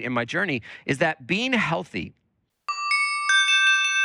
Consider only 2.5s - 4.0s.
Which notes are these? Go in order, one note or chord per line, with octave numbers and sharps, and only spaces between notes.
D6
C#7
G6
E7
E7
E7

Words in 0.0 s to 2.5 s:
in my journey is that being healthy